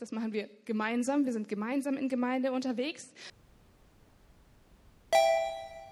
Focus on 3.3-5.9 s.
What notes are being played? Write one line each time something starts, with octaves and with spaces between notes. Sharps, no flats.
E5 G5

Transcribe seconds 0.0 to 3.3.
Das machen wir gemeinsam. Wir sind gemeinsam in Gemeinde unterwegs.